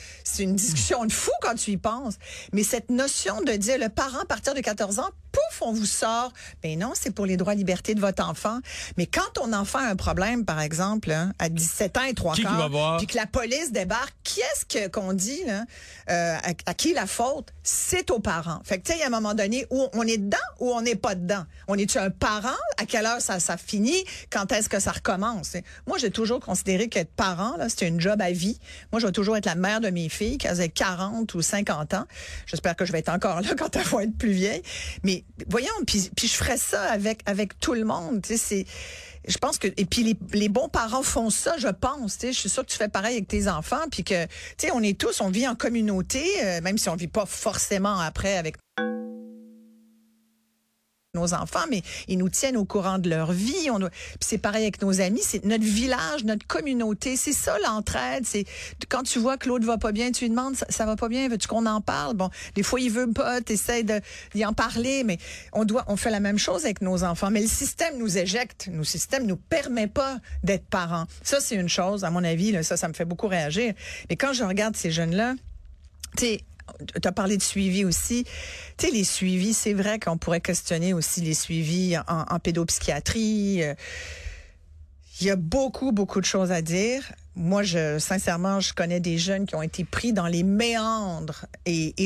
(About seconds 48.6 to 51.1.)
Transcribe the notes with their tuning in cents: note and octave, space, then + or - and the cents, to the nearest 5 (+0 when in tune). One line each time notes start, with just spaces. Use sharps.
A3 +20 E4 +0 B4 +5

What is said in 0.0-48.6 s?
c'est une discussion de fou quand tu y penses. Mais cette notion de dire le parent à partir de 14 ans, pouf, on vous sort. Ben non, c'est pour les droits et libertés de votre enfant. Mais quand ton enfant a un problème, par exemple, hein, à 17 ans et 3 quarts, puis que la police débarque, qui est-ce que qu'on dit là, euh, à, qui la faute? C'est aux parents. Fait que tu sais, il y a un moment donné où on est dedans ou on n'est pas dedans? On est-tu un parent? À quelle heure ça ça finit? Quand est-ce que ça recommence? Moi, j'ai toujours considéré qu'être parent là, c'était une job à vie. Moi, je vais toujours être la mère de mes filles, qu'elles aient 40 ou 50 ans. J'espère que je vais être encore là quand elles vont être plus vieilles. Mais voyons, puis, puis je ferais ça avec avec tout le monde. C'est je pense que et puis les, les, bons parents font ça, je pense. Je suis sûre que tu fais pareil avec tes enfants, puis que tu sais, on est tous, on vit en communauté, euh, même si on vit pas forcément après avec